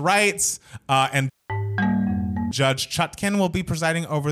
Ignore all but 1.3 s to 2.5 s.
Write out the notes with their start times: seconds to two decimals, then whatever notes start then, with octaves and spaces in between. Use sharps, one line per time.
1.50 G#2
1.78 G3 A#3
2.07 F2
2.36 A#3